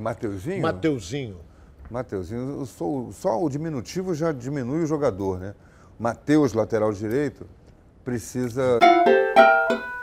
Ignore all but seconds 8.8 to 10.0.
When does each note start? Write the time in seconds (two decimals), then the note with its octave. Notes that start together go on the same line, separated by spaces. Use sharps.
8.81 E4 F4 F5 F#5
9.06 G4 A4 C5
9.36 A#4 E5 G5
9.70 B4